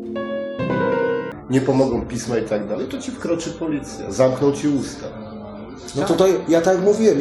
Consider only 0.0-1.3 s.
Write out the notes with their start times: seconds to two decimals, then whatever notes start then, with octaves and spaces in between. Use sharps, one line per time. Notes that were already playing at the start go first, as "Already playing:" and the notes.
Already playing: A3 C4 F4 A#4
0.16 C#5
0.58 C3 E3 G3 B3 E4 C5
0.70 B4
0.80 A#4
0.92 A#4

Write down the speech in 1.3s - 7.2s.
nie pomogą pisma i tak dalej, to ci wkroczy policja, zamkną ci usta. No tutaj ja tak mówiłem,